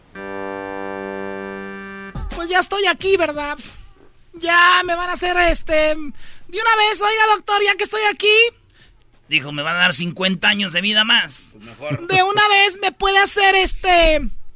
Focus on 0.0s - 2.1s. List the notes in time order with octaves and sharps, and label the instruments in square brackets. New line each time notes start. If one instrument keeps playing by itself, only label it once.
[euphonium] G2 [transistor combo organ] G3